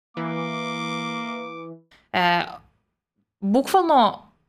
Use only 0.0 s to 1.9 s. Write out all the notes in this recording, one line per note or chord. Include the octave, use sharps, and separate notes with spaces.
E3 A#3 D6